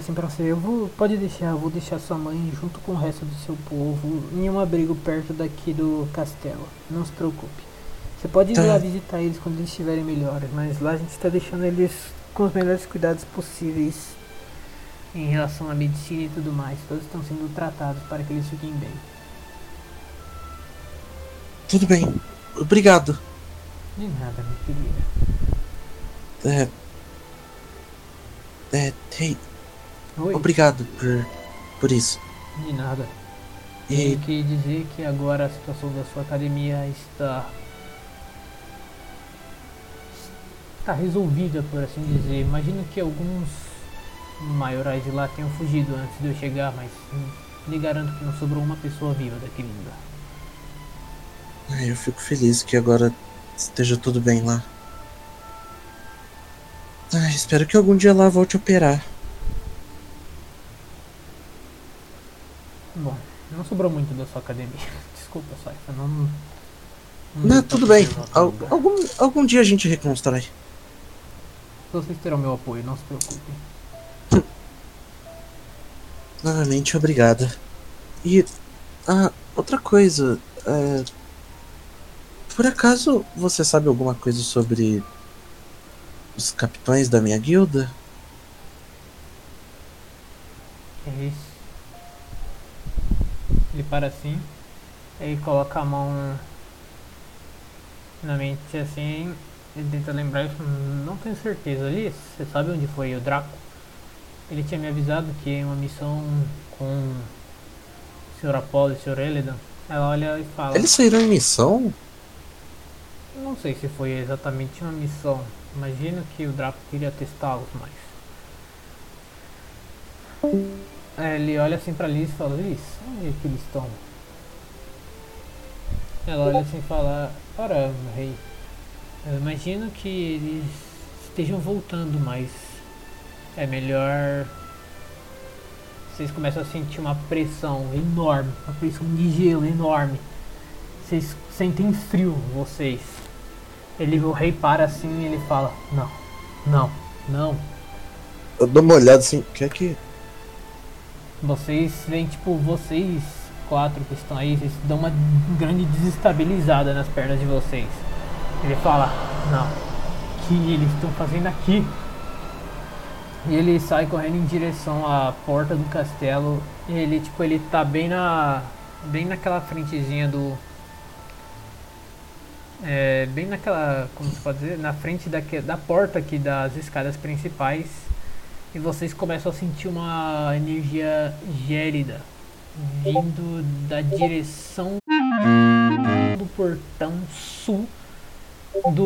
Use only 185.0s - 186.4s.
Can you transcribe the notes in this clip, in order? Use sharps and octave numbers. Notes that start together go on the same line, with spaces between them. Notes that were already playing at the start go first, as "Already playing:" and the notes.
D#4
C4
A#3
G#3
A#2 A#3
D#4
C4
G#2 A#3
C4